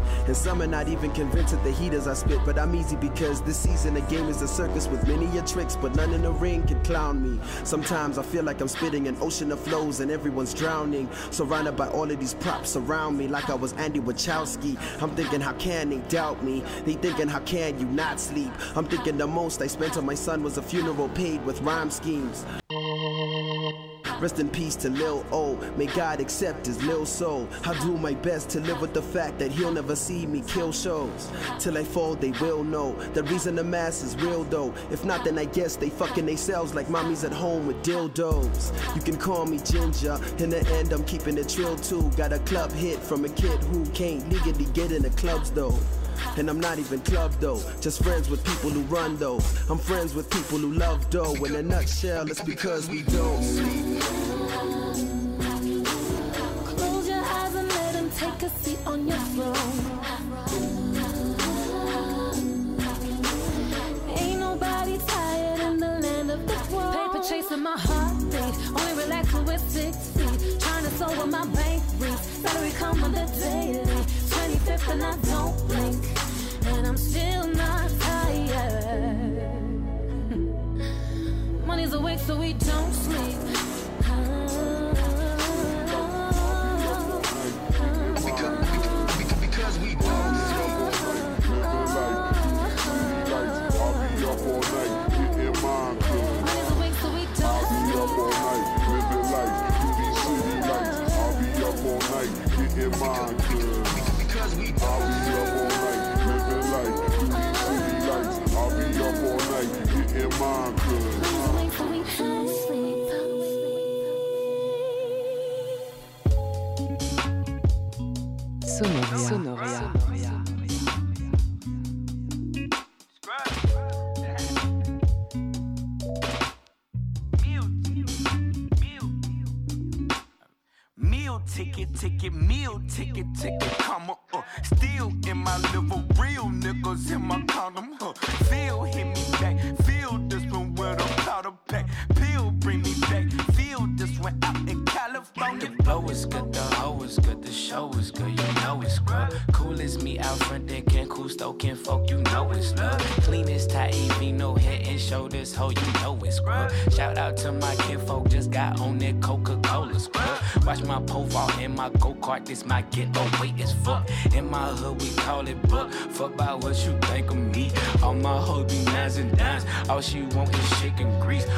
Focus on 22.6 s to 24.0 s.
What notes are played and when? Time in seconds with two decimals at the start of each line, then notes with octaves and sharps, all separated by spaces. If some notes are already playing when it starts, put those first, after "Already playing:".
22.70 D#3 A#5 C6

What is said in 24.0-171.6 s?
Rest in peace to Lil O. May God accept his Lil soul. I'll do my best to live with the fact that he'll never see me kill shows. Till I fall, they will know. The reason the mass is real though. If not, then I guess they fucking themselves like mommies at home with dildos. You can call me Ginger. In the end, I'm keeping it trill too. Got a club hit from a kid who can't legally get in the clubs though. And I'm not even club though, just friends with people who run though. I'm friends with people who love dough. In a nutshell, it's because we don't sleep. A seat on your throne. Ain't nobody tired in the land of the throne. Paper chasing my heartbeat, only relax when we're six feet. Trying to sow what my bank reads. Salary come on the daily. 25th and I don't blink, and I'm still not tired. Money's awake, so we don't sleep. on. All she want is chicken grease.